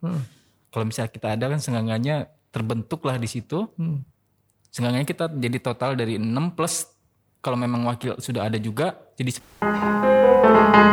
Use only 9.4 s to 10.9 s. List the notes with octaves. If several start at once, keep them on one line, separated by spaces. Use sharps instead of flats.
G#3
G#3
C4
B3
A3
G#3
G#3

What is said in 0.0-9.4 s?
Hmm. Kalau misalnya kita ada kan seenggaknya terbentuklah di situ. Hmm. Seenggaknya kita jadi total dari 6 plus kalau memang wakil sudah ada juga jadi 10.